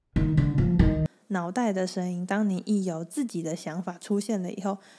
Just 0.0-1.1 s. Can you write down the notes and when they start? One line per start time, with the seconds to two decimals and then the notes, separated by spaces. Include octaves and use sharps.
0.16 D#3
0.37 D3
0.58 F3
0.79 D#3